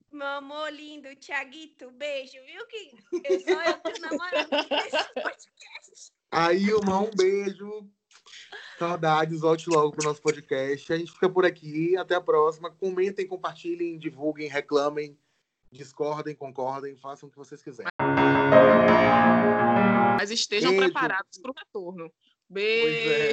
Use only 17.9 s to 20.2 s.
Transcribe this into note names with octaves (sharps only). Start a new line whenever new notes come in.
C#2
C#2
C#2
A#1 C5 D#5
A#1
A#1
A#2
A#1
G#3
A#2
G3
A#2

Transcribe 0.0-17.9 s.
Meu amor lindo, Tiaguito, beijo, viu que eu só eu tô namorando nesse podcast. Aí, Ilma, um beijo. Saudades, volte logo pro nosso podcast. A gente fica por aqui. Até a próxima. Comentem, compartilhem, divulguem, reclamem, discordem, concordem, façam o que vocês quiserem.